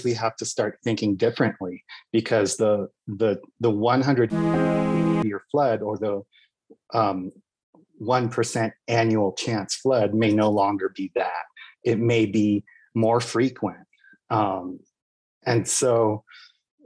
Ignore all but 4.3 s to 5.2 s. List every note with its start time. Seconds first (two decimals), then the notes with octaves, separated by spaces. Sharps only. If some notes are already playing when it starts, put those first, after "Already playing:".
Already playing: E3 G#3
4.54 C4
4.94 E3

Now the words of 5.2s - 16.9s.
year flood or the um, 1% annual chance flood may no longer be that. It may be more frequent. Um, and so